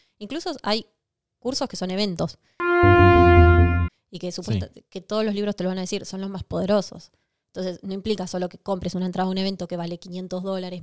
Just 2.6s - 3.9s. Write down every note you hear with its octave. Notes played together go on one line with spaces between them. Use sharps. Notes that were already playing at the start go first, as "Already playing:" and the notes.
Already playing: F4
G2
F#2
F2
E2
F2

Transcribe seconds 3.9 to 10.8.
y que, supuesta- que todos los libros te lo van a decir, son los más poderosos. Entonces, no implica solo que compres una entrada a un evento que vale 500 dólares,